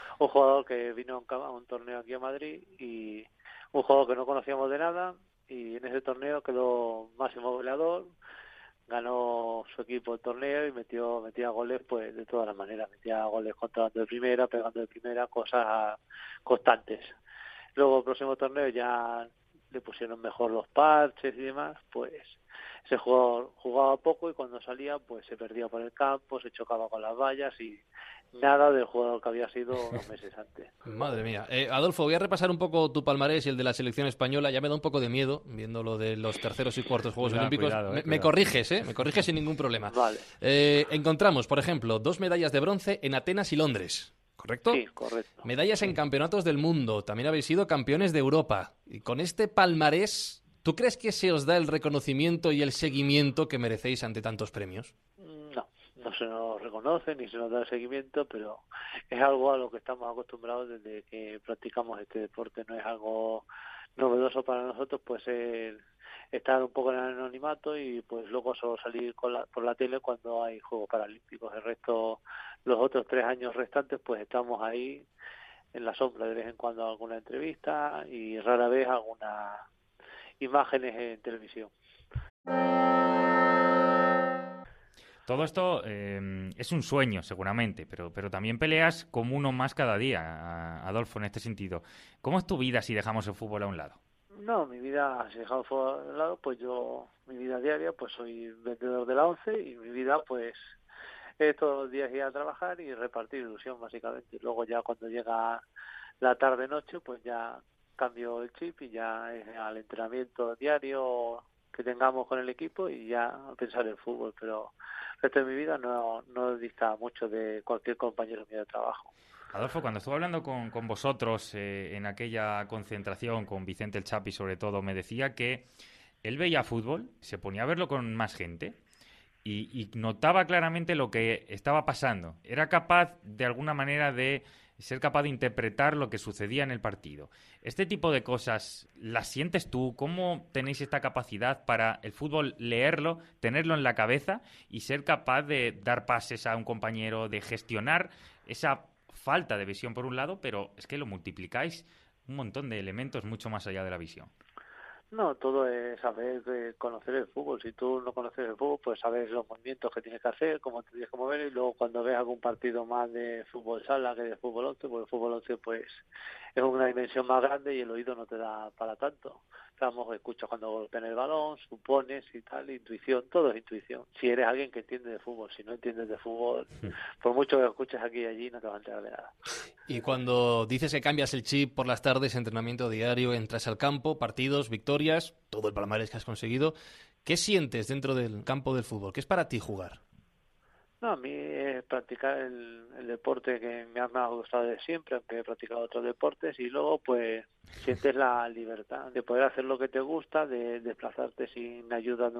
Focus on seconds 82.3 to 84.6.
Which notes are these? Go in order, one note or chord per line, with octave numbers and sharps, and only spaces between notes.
F2 F#3 C4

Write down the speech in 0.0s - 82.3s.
un jugador que vino a un torneo aquí a Madrid y un jugador que no conocíamos de nada y en ese torneo quedó máximo goleador, ganó su equipo el torneo y metió metía goles pues de todas las maneras, metía goles controlando de primera, pegando de primera, cosas constantes. Luego el próximo torneo ya le pusieron mejor los parches y demás, pues ese jugador jugaba poco y cuando salía pues se perdía por el campo, se chocaba con las vallas y nada del jugador que había sido unos meses antes. Madre mía. Eh, Adolfo, voy a repasar un poco tu palmarés y el de la selección española. Ya me da un poco de miedo viendo lo de los terceros y cuartos Juegos Olímpicos. Eh, me, corriges, ¿eh? Me corriges sin ningún problema. Vale. Eh, encontramos, por ejemplo, dos medallas de bronce en Atenas y Londres. ¿Correcto? Sí, correcto. Medallas en campeonatos del mundo. También habéis sido campeones de Europa. Y con este palmarés ¿Tú crees que se os da el reconocimiento y el seguimiento que merecéis ante tantos premios? No, no se nos reconoce ni se nos da el seguimiento, pero es algo a lo que estamos acostumbrados desde que practicamos este deporte. No es algo novedoso para nosotros, pues estar un poco en el anonimato y pues luego solo salir por la tele cuando hay Juegos Paralímpicos. El resto, los otros tres años restantes, pues estamos ahí en la sombra de vez en cuando alguna entrevista y rara vez alguna imágenes en televisión.